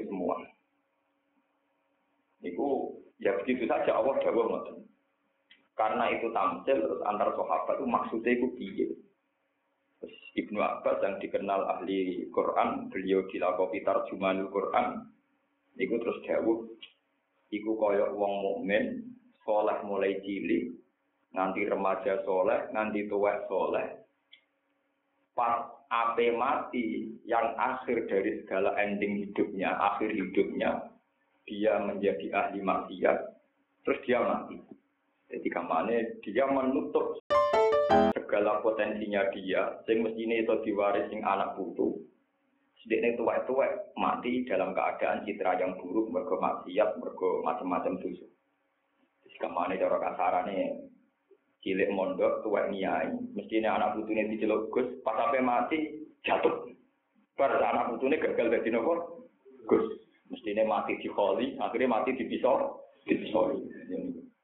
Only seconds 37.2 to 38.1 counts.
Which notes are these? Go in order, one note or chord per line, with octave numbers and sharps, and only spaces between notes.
D5 C6
A4 E5
D5
E2 G#3 E4 G5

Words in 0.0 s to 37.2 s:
semua. Itu ya begitu saja Allah jawab ngoten. Karena itu tamsil terus antar sahabat itu maksudnya itu piye. Terus Ibnu Abbas yang dikenal ahli Quran, beliau dilakopi tarjumanul Quran, itu terus dawuh, iku koyok wong mukmin, soleh mulai cilik, nganti remaja soleh, nganti tuwek soleh. pas ape mati yang akhir dari segala ending hidupnya, akhir hidupnya dia menjadi ahli maksiat, terus dia mati. Jadi kamane dia menutup